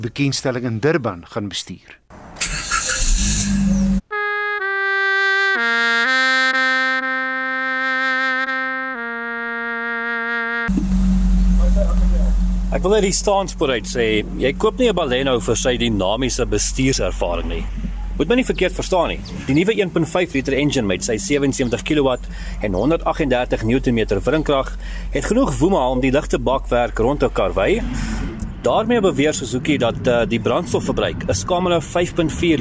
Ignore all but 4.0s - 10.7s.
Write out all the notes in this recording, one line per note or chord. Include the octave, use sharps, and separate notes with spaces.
G#4
G4
A#3
C4
C4
C4
C4
A#3